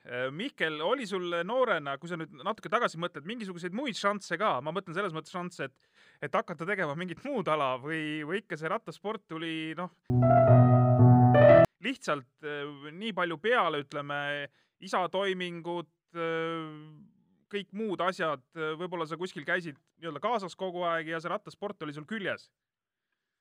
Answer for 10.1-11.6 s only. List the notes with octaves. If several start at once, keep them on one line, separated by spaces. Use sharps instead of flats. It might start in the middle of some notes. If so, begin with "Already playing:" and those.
Already playing: B2
E5
F5
E5
B2 D#5
B2
D5
D#5
E3 E5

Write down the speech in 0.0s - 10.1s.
Eh, Mihkel, oli sul noorena, kui sa nüüd natuke tagasi mõtled, mingisuguseid muid šansse ka, ma mõtlen selles mõttes šansse, et, et hakata tegema mingit muud ala või, või ikka see rattasport tuli noh,